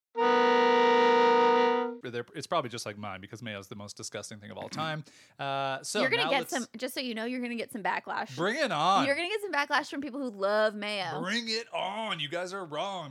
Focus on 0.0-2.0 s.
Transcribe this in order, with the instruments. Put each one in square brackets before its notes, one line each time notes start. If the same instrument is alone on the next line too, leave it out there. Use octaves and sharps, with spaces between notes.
[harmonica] B3 A#4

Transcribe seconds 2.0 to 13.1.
they're- It's probably just like mine because mayo is the most disgusting thing of all time. Uh, so you're gonna now get let's- some. Just so you know, you're gonna get some backlash. Bring it on. You're gonna get some backlash from people who love mayo. Bring it on. You guys are wrong.